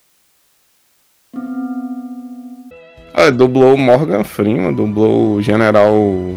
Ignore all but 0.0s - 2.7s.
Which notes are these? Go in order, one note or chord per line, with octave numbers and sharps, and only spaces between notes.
B3 C4